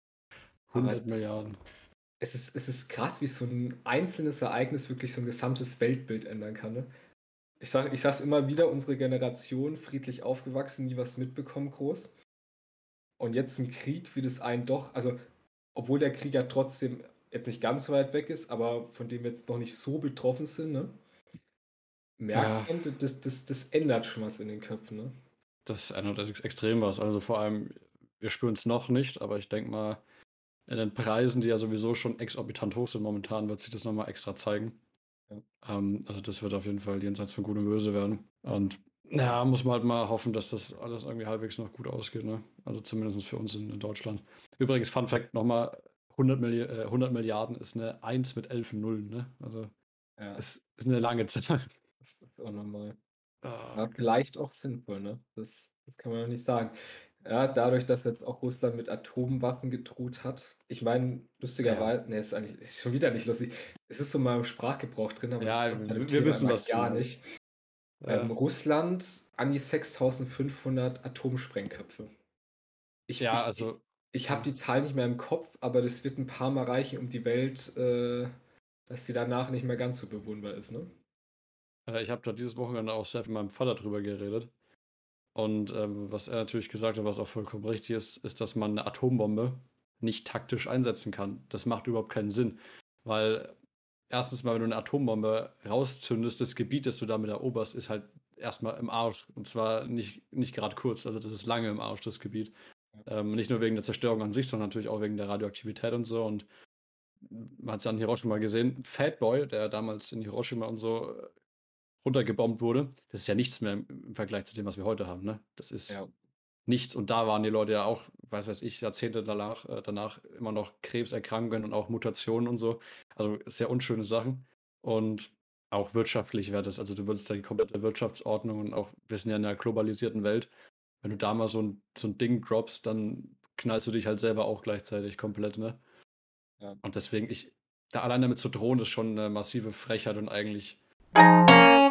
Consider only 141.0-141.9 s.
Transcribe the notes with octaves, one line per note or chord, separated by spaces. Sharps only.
F3 D#4 G#4 G#5 A#5
A#3 C#4